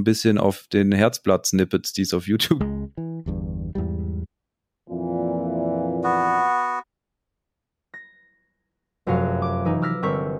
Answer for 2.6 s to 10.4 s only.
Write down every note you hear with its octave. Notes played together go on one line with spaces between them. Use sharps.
C#2 G#3
E3
G1 E2 G2
E2 G#2 G3
F2 A#2 E3
B3 F#4
A#6
F1 F#2 C3 F#4 F5
D6
E3 D#4
D6 E6 F6 A#6 B6
G1 C4 A#4 C#6 B6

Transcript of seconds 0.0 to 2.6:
bisschen auf den Herzblatt-Snippets, die es auf YouTube